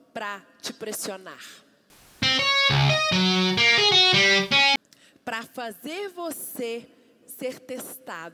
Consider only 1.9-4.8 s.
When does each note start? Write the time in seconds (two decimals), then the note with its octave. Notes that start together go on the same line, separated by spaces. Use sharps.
2.23 C4
2.39 C#5
2.70 C#2
2.90 D#5
3.12 F#3
3.58 A#3
3.78 G#4
3.92 F#4
4.14 G3
4.52 C#4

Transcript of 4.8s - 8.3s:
para fazer você ser testado.